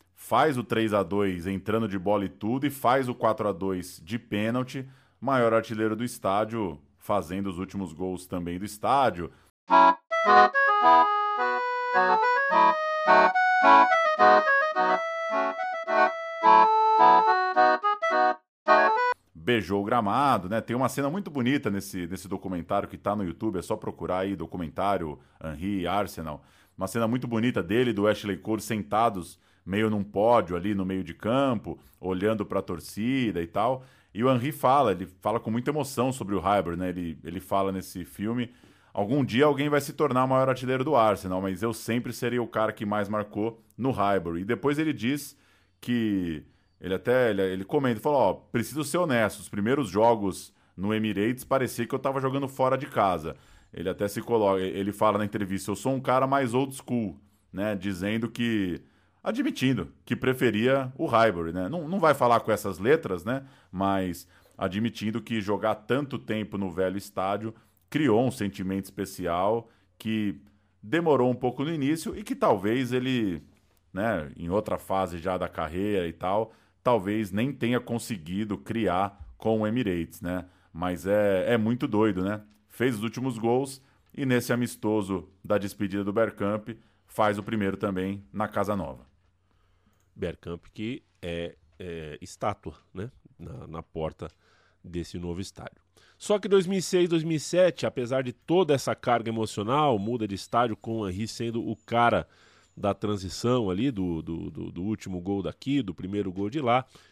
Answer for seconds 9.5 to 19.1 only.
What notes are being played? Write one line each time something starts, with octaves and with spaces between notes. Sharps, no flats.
F#3 C#4 E4
E5
G#3 B3 F#4 D#5
D#5
C#5
G#4
B3 E4
B3 F#4 B4
F#3 B3 F#4 C#5
A4
B4
C#5
F#3 A3 E4 D#5
F#3 A3 D#4 F#4 F#5
F#5
A3 C#4 E4
E5
D#5
G#3 B3 D#4 F#4 D#5
C#5
D#5
F#3 B3 D#4 F#4 D#5
E5
A3 C#4 F#4
F#5
E5
A3 D#4 F#4 E5
F#5
E5
F#3 A3 E4 A4
F#3 B3 E4
F#4
B3 D#4 F#4
G#4
E5
B3 D#4 F#4
A3 D#4 F#4 D#5
C#5
A4
B4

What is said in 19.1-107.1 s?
beijou o gramado, né? Tem uma cena muito bonita nesse, nesse documentário que está no YouTube, é só procurar aí, documentário Henry Arsenal. Uma cena muito bonita dele, do Ashley Cole sentados meio num pódio ali no meio de campo, olhando para a torcida e tal. E o Henry fala, ele fala com muita emoção sobre o Highbury, né? Ele, ele fala nesse filme, algum dia alguém vai se tornar o maior artilheiro do Arsenal, mas eu sempre seria o cara que mais marcou no Highbury. E depois ele diz que ele até ele, ele comenta, falou, ó, preciso ser honesto, os primeiros jogos no Emirates parecia que eu tava jogando fora de casa. Ele até se coloca, ele fala na entrevista, eu sou um cara mais old school, né, dizendo que admitindo que preferia o Highbury, né? Não, não vai falar com essas letras, né? Mas admitindo que jogar tanto tempo no velho estádio criou um sentimento especial que demorou um pouco no início e que talvez ele, né, em outra fase já da carreira e tal, talvez nem tenha conseguido criar com o Emirates, né? Mas é, é muito doido, né? Fez os últimos gols e nesse amistoso da despedida do Bergkamp faz o primeiro também na Casa Nova. Bergkamp que é, é estátua, né? Na, na porta desse novo estádio. Só que 2006, 2007, apesar de toda essa carga emocional, muda de estádio com o Henry sendo o cara da transição ali, do, do, do, do último gol daqui, do primeiro gol de lá,